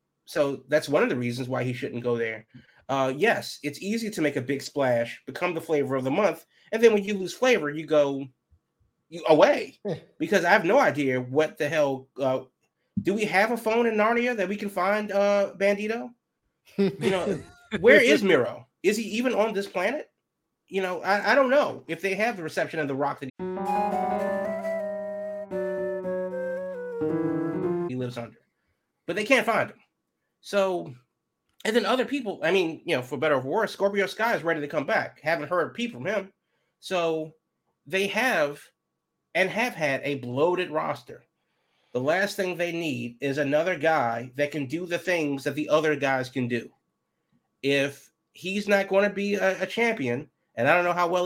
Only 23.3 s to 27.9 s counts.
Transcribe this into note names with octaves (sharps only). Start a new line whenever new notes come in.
F#3
G3
G#5
G#3
G3 F#5
G3
G#3
D5
G#3
G3 E5
F5
E5
D#5
F#3 D5
F#3
F#3 C#5
C5
C#5
B4
A#4
D#3
E3 E4
D3
D#3
F#3
F3 F4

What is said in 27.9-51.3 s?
he lives under, but they can't find him. So, and then other people, I mean, you know, for better or for worse, Scorpio Sky is ready to come back. Haven't heard a peep from him. So they have and have had a bloated roster. The last thing they need is another guy that can do the things that the other guys can do. If he's not going to be a, a champion, and I don't know how well